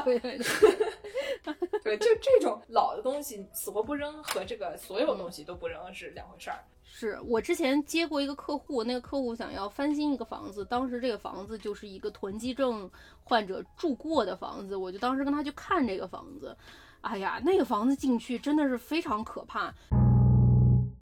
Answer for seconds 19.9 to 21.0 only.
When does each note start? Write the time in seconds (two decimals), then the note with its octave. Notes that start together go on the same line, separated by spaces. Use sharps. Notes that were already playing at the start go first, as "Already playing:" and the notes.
19.92 B1 F2 B2 G#3